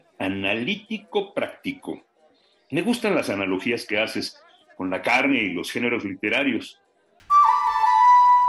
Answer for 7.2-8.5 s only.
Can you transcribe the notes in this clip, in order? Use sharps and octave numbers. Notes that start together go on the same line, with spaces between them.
D6
A5
B5
A5
B5